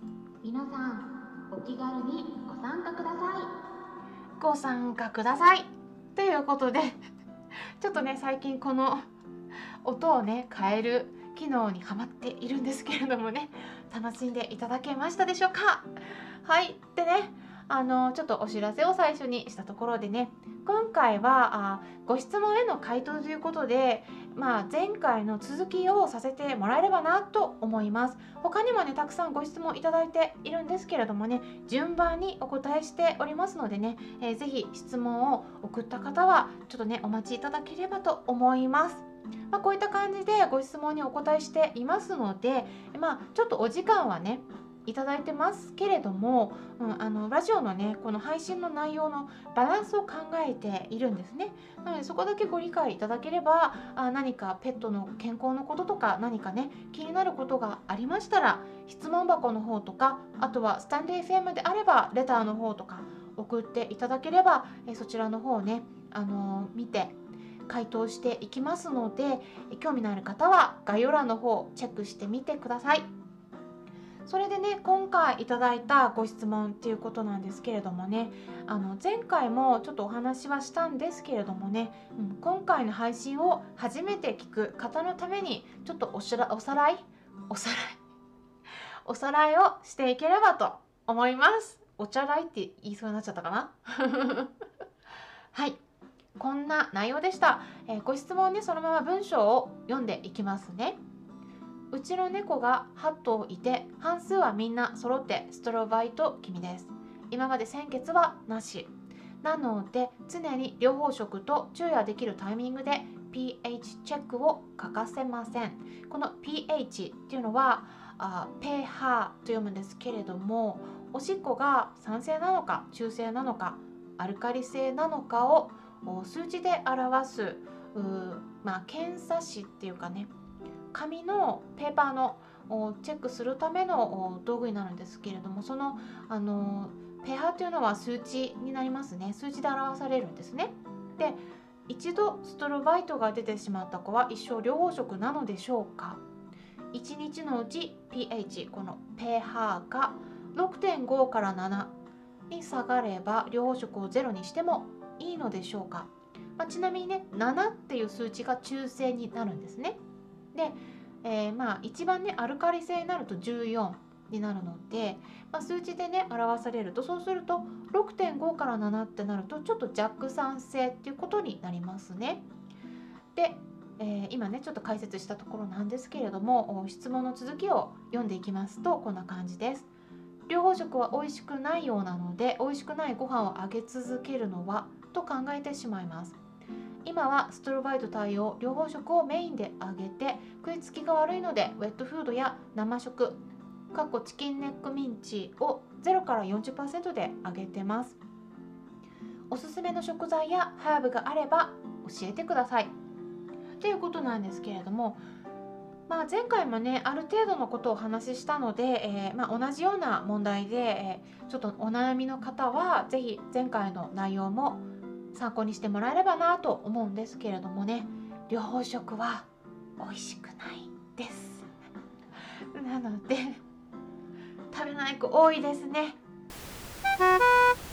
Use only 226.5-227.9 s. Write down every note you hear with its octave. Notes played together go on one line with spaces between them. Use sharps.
G5
F#4
B4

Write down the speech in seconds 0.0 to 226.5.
皆さんお気軽にご参加ください。ご参加ください。ということでっとね最近この音をね変える機能にはまっているんですけれどもね楽しんでいただけましたでしょうか？はい。でねあのちょっとお知らせを最初にしたところでね今回はあご質問への回答ということで、まあ、前回の続きをさせてもらえればなと思います。他にもねたくさんご質問いただいているんですけれどもね順番にお答えしておりますのでね、えー、ぜひ質問を送った方はちょっとねお待ちいただければと思います。まあ、こういった感じでご質問にお答えしていますので、まあ、ちょっとお時間はねいただいてますけれども、うん、あのラジオのねこの配信の内容のバランスを考えているんですね。なのでそこだけご理解いただければあ何かペットの健康のこととか何かね気になることがありましたら質問箱の方とかあとはスタンレー FM であればレターの方とか 送っていただければえそちらの方をねあのー、見て回答していきますので興味のある方は概要欄の方チェックしてみてください。それでね今回いただいたご質問っていうことなんですけれどもねあの前回もちょっとお話はしたんですけれどもね、うん、今回の配信を初めて聞く方のためにちょっとおしらおさらいおさらいおさらいをしていければと思います。お茶らいって言いそうになっちゃったかな？はい。こんな内容でした、えー、ご質問ねそのまま文章を読んでいきますね。うちの猫が8頭いて半数はみんな揃ってストロバイト気味です。今まで鮮血はなし。なので常に療法食と昼夜できるタイミングで pH チェックを欠かせません。この pH っていうのは あ pH と読むんですけれども おしっこが酸性なのか中性なのかアルカリ性なのかを数字で表すまあ、検査紙っていうかね紙のペーパーのチェックするための道具になるんですけれどもそのあのペアというのは数値になりますね。数値で表されるんですね。で一度ストロバイトが出てしまった子は一生療法食なのでしょうか。1日のうち pH この pH が 6.5から7 に下がれば療法食をゼロにしてもいいのでしょうか、まあ、ちなみにね7っていう数値が中性になるんですね。で、えー、まあ一番ねアルカリ性になると14 になるので、まあ、数値でね表されるとそうすると6.5から7ってなるとちょっと弱酸性っていうことになりますね。で、えー、今ねちょっと解説したところなんですけれども質問の続きを読んでいきますとこんな感じです。療法食は美味しくないようなので美味しくないご飯をあげ続けるのはと考えてしまいます。今はストロバイト対応療法食をメインであげて食いつきが悪いのでウェットフードや生食 かっこチキンネックミンチを0から40%であげてます。おすすめの食材やハーブがあれば教えてください。ということなんですけれどもまあ、前回もねある程度のことをお話ししたので、えー、まあ、同じような問題で、えー、ちょっとお悩みの方は是非前回の内容も参考にしてもらえればなと思うんですけれどもね。療法食は美味しくないです。なので食べない子多いですね。